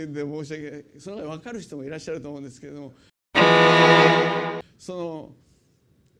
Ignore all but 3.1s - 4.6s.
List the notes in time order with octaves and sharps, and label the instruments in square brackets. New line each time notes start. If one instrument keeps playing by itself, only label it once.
[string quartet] E3 F3 G#3 B3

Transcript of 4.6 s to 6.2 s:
その